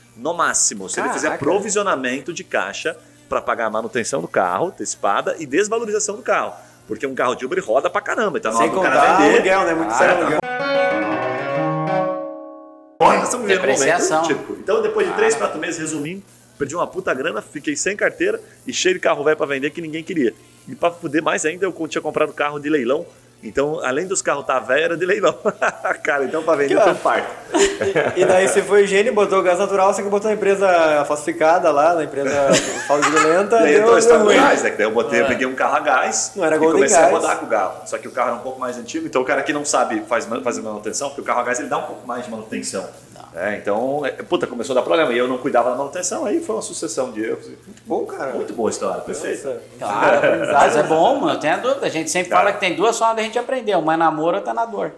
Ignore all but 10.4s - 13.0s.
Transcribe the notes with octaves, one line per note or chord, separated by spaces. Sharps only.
B3
C#4
B3
G#2
G#2
B2
B2
C#3
C#3
D#3
F#3